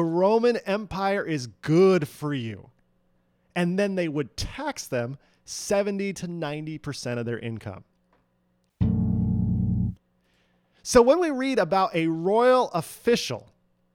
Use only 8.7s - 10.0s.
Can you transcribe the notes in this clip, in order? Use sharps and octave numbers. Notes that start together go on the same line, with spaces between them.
A#1 F#2 D#3 A3